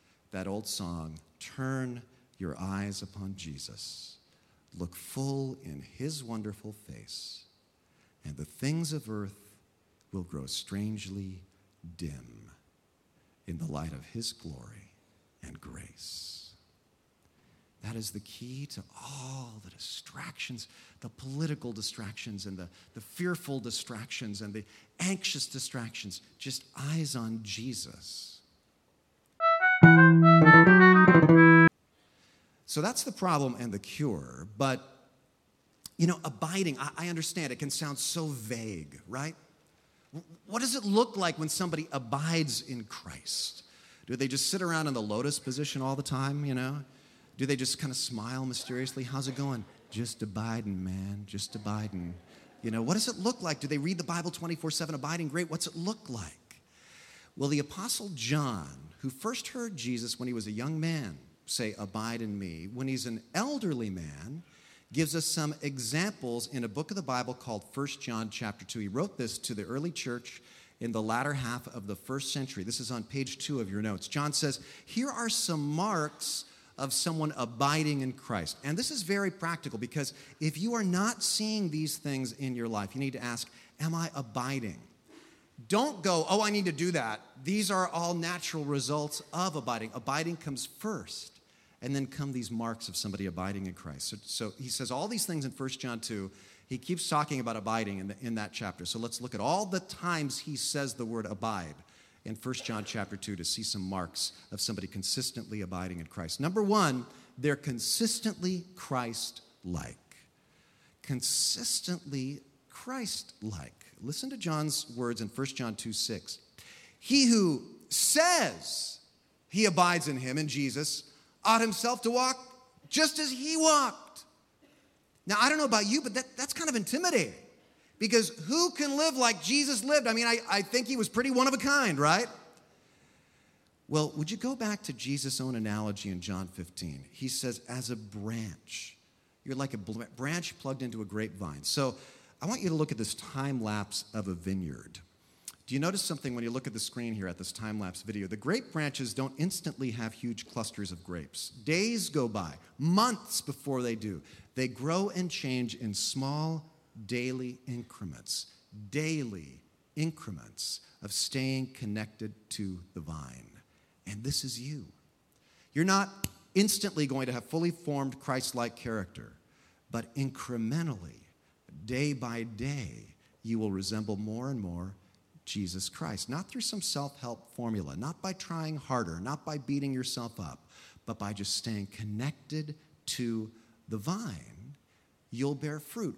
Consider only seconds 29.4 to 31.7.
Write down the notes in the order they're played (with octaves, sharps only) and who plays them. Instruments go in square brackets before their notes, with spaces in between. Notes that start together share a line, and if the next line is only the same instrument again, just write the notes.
[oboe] E5
F#5
[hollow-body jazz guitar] E3 [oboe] F#5
[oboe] C5
E5
[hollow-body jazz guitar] D#3 [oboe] A4
[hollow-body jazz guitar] E3
[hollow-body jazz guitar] F#3 [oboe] G4
[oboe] F#4
D#4
[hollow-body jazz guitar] F#3 [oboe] C4
[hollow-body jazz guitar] E3
D#3
E3
[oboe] E4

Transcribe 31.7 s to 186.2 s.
So that's the problem and the cure. But, you know, abiding, I, I understand it can sound so vague, right? What does it look like when somebody abides in Christ? Do they just sit around in the lotus position all the time, you know? Do they just kind of smile mysteriously? How's it going? Just abiding, man, just abiding. You know, what does it look like? Do they read the Bible 24 7 abiding? Great. What's it look like? Well, the Apostle John, who first heard Jesus when he was a young man say, Abide in me, when he's an elderly man, gives us some examples in a book of the Bible called 1 John chapter 2. He wrote this to the early church in the latter half of the first century. This is on page two of your notes. John says, Here are some marks of someone abiding in Christ. And this is very practical because if you are not seeing these things in your life, you need to ask, Am I abiding? Don't go, Oh, I need to do that. These are all natural results of abiding. Abiding comes first. And then come these marks of somebody abiding in Christ. So, so he says all these things in 1 John 2. He keeps talking about abiding in, the, in that chapter. So let's look at all the times he says the word abide in 1 John chapter 2 to see some marks of somebody consistently abiding in Christ. Number one, they're consistently Christ like. Consistently Christ like. Listen to John's words in 1 John 2 6. He who says he abides in him, in Jesus, ought himself to walk just as he walked. Now, I don't know about you, but that, that's kind of intimidating. Because who can live like Jesus lived? I mean, I, I think he was pretty one of a kind, right? Well, would you go back to Jesus' own analogy in John 15? He says, as a branch, you're like a branch plugged into a grapevine. So I want you to look at this time lapse of a vineyard. Do you notice something when you look at the screen here at this time lapse video? The grape branches don't instantly have huge clusters of grapes. Days go by, months before they do. They grow and change in small daily increments, daily increments of staying connected to the vine. And this is you. You're not instantly going to have fully formed Christ like character, but incrementally, day by day, you will resemble more and more Jesus Christ. Not through some self help formula, not by trying harder, not by beating yourself up, but by just staying connected to the vine you'll bear fruit.